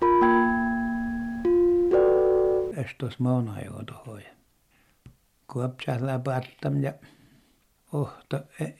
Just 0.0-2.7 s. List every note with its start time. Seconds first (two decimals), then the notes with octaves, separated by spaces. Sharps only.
0.02 F4 A#4 B5
0.21 A#3 G5 G#6
1.45 F4
1.91 F#4 A4 B4 D5 G5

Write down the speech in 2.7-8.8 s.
estos muuna jo tuohon ja kuopsalla pattam ja ohto